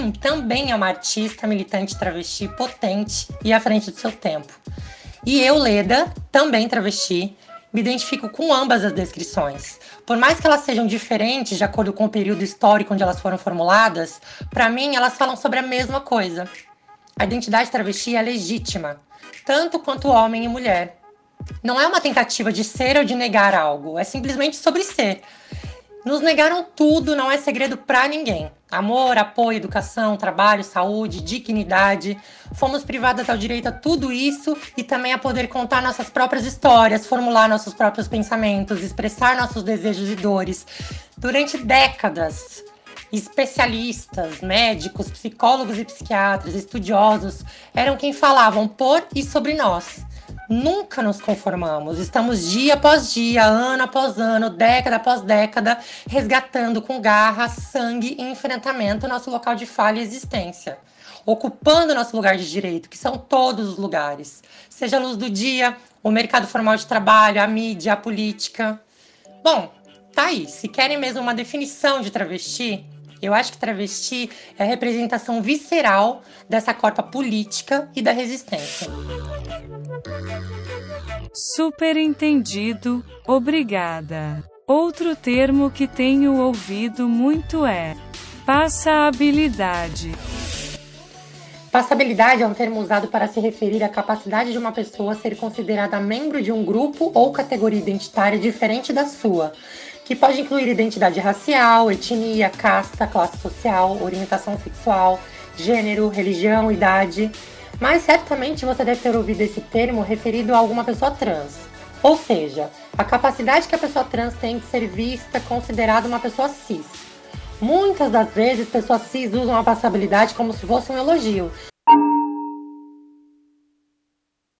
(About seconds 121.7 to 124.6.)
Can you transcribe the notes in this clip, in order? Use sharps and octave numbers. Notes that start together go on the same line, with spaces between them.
D4 G#4 A#5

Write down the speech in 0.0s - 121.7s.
também é uma artista militante travesti potente e à frente do seu tempo. E eu, Leda, também travesti, me identifico com ambas as descrições. Por mais que elas sejam diferentes de acordo com o período histórico onde elas foram formuladas, para mim elas falam sobre a mesma coisa. A identidade travesti é legítima, tanto quanto homem e mulher. Não é uma tentativa de ser ou de negar algo, é simplesmente sobre ser. Nos negaram tudo, não é segredo para ninguém. Amor, apoio, educação, trabalho, saúde, dignidade. Fomos privadas ao direito a tudo isso e também a poder contar nossas próprias histórias, formular nossos próprios pensamentos, expressar nossos desejos e dores. Durante décadas, especialistas, médicos, psicólogos e psiquiatras, estudiosos eram quem falavam por e sobre nós. Nunca nos conformamos. Estamos dia após dia, ano após ano, década após década, resgatando com garra, sangue e enfrentamento nosso local de falha e existência. Ocupando nosso lugar de direito, que são todos os lugares. Seja a luz do dia, o mercado formal de trabalho, a mídia, a política. Bom, tá aí. Se querem mesmo uma definição de travesti, eu acho que travesti é a representação visceral dessa corpa política e da resistência. Super entendido, obrigada. Outro termo que tenho ouvido muito é passabilidade. Passabilidade é um termo usado para se referir à capacidade de uma pessoa ser considerada membro de um grupo ou categoria identitária diferente da sua, que pode incluir identidade racial, etnia, casta, classe social, orientação sexual, gênero, religião, idade. Mas certamente você deve ter ouvido esse termo referido a alguma pessoa trans. Ou seja, a capacidade que a pessoa trans tem de ser vista considerada uma pessoa cis. Muitas das vezes, pessoas cis usam a passabilidade como se fosse um elogio.